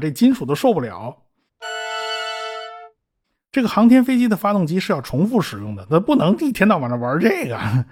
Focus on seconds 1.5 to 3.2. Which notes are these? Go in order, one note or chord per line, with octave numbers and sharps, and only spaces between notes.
A4 E5 F5 F#6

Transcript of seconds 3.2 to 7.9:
这个航天飞机的发动机是要重复使用的，那不能一天到晚的玩这个，